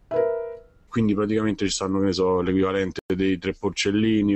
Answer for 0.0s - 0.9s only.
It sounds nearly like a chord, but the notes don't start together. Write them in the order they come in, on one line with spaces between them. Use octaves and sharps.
E5 B4 A#4